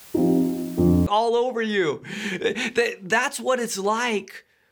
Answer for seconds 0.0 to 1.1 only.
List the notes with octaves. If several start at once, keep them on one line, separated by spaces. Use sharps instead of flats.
F3 C4 D#4 G4
F2 D3 F3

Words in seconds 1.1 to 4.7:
all over you. That, that's what it's like